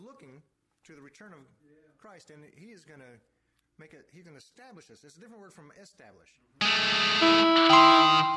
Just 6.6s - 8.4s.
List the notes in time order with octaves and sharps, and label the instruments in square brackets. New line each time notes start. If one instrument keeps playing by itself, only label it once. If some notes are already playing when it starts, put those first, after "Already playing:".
[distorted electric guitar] G#3 A3
[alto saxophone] E4
[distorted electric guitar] D#3 [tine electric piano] G5 C6